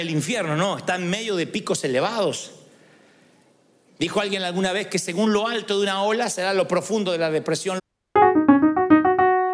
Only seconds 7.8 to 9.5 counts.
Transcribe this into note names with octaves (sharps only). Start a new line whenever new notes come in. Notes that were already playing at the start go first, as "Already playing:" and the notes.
G#4
F#4
D#4
C#4
D#4
F#4
D#4
F#4
F#4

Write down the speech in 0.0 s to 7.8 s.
el infierno, no, está en medio de picos elevados. Dijo alguien alguna vez que según lo alto de una ola será lo profundo de la depresión